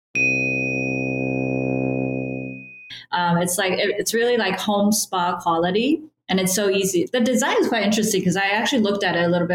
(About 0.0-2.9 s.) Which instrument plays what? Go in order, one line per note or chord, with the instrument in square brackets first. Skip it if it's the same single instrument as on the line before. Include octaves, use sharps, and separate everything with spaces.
[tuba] C2 [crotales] D#7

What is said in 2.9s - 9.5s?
Um, it's like it, it's really like home spa quality and it's so easy. The design is quite interesting because I actually looked at it a little bit.